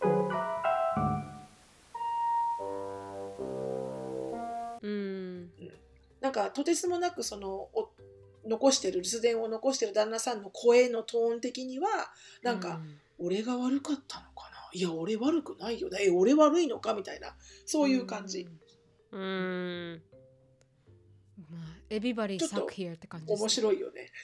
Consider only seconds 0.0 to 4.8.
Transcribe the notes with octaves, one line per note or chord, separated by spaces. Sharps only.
D#3 F#3 G#4 B4 C5
E5 A#5 B5 D6 F#6
E5 F#5 G5 C6 E6 F6
D2 G#2 F#5 D6
A#5
G2
C2
A#3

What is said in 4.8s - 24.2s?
うん。なんかとてつもなくそのお残してる留守電を残してる旦那さんの声のトーン的にはなんか、俺が悪かったのかな？いや俺悪くないよね。え俺悪いのか？みたいな。そういう感じ、うん。うん。まあエビバリー作 here って感じです面白いよね。